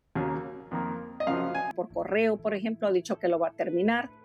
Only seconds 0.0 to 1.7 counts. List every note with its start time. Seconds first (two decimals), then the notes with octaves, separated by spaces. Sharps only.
0.15 D#2 C#3 F#3 A#3
0.71 F2 D#3 A#3
1.20 D#5
1.27 F#2 C#3 F3 F5
1.55 G#5